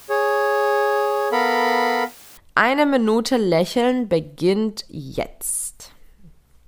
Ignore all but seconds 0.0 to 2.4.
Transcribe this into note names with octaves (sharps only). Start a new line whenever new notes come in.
G#4 C#5
B3 A4 A#4 F5 B5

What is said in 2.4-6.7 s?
Eine Minute lächeln beginnt jetzt.